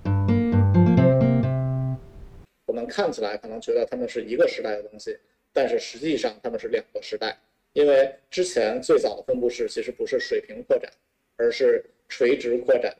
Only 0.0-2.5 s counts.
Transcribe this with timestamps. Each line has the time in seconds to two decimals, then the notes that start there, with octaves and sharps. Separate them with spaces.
0.05 G2
0.28 A#3
0.52 G2
0.74 F3
0.86 A#3
0.97 C3 C4
1.21 A#3
1.43 C3